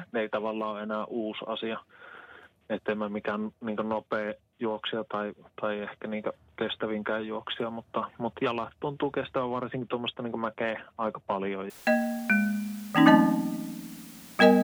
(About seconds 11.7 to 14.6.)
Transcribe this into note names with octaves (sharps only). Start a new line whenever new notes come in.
A#3 D#5
G#3
E3 A#3 C#4 D#4
F#3 A3 C4 D#5 A5
G3 B3 A#4 D#5 G#5